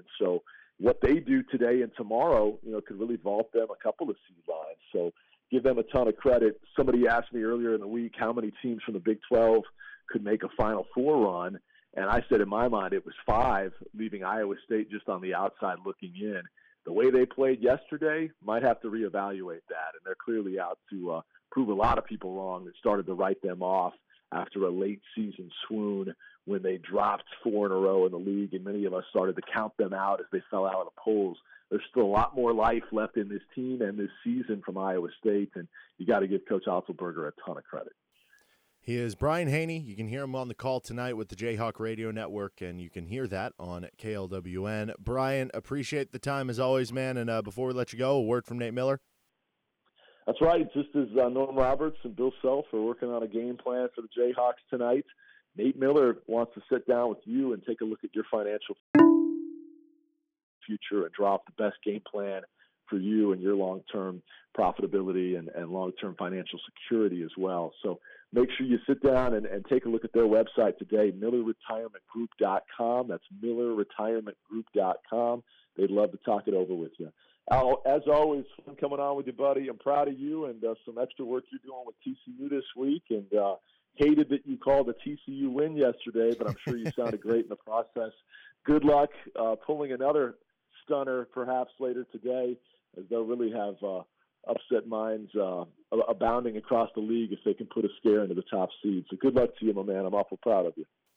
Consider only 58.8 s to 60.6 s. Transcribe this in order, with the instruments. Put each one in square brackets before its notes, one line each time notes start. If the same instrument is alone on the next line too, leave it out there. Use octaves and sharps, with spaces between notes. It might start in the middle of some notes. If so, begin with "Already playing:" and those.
[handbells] D4 E4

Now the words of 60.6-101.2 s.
future and drop the best game plan for you and your long term profitability and, and long term financial security as well. So make sure you sit down and, and take a look at their website today, MillerRetirementGroup.com. That's MillerRetirementGroup.com. They'd love to talk it over with you. Al, as always, fun coming on with you, buddy. I'm proud of you and uh, some extra work you're doing with TCU this week. And uh, hated that you called a TCU win yesterday, but I'm sure you sounded great in the process. Good luck uh, pulling another stunner perhaps later today, as they'll really have uh, upset minds uh, abounding across the league if they can put a scare into the top seed. So good luck to you, my man. I'm awful proud of you.